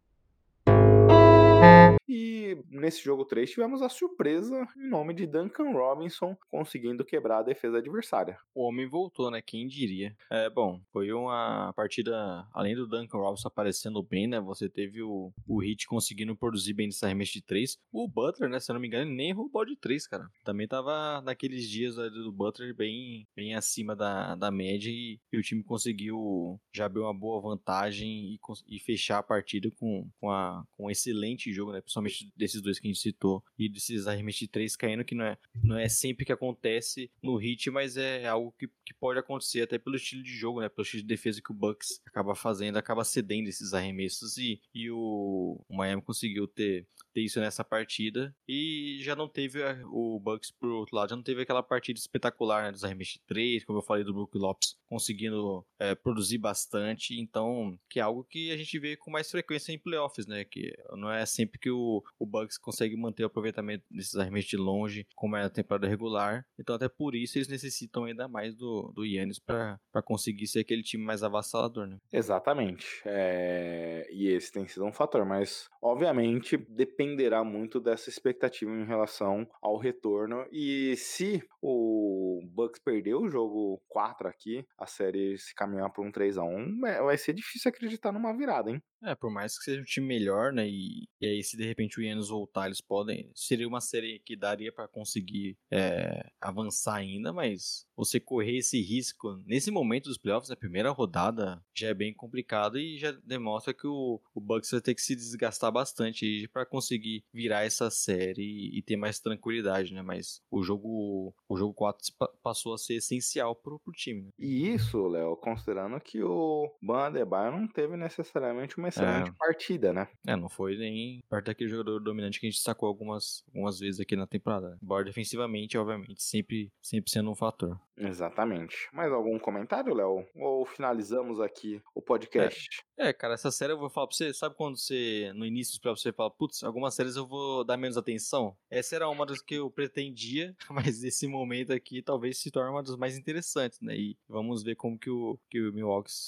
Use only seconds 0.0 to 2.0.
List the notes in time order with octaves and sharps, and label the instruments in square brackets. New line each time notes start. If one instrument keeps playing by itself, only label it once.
[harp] G#1
[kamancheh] E4
[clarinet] F3